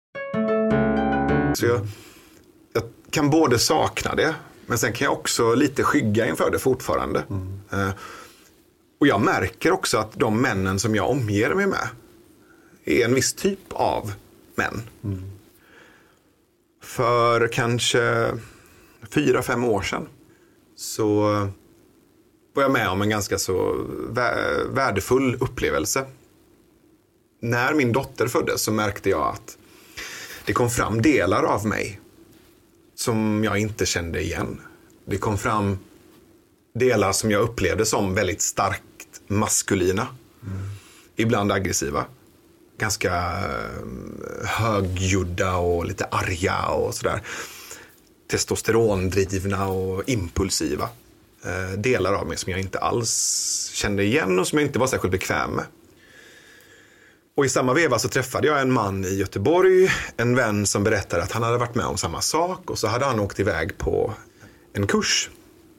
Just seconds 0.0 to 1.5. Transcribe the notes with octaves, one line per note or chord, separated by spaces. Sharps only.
C#5
A3
A4
C#2
G5
B4
D2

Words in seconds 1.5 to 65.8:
Så jag, mm. jag, kan både sakna det, men sen kan jag också lite skygga inför det fortfarande. Mm. Uh, och jag märker också att de männen som jag omger mig med är en viss typ av män. Mm. För kanske fyra, fem år sedan så var jag med om en ganska så värdefull upplevelse. När min dotter föddes så märkte jag att det kom fram delar av mig som jag inte kände igen. Det kom fram delar som jag upplevde som väldigt starkt maskulina. Mm. Ibland aggressiva. Ganska eh, högljudda och lite arga och sådär. Testosterondrivna och impulsiva. Eh, delar av mig som jag inte alls kände igen och som jag inte var särskilt bekväm med. Och i samma veva så träffade jag en man i Göteborg, en vän som berättade att han hade varit med om samma sak och så hade han åkt iväg på en kurs